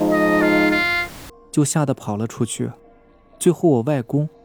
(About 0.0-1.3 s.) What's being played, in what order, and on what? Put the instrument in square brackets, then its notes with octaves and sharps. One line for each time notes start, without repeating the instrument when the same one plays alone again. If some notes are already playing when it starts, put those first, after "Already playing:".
Already playing: [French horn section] F3 G#3 D#4
[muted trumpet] D#5
F4
F4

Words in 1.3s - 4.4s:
就吓得跑了出去。最后我外公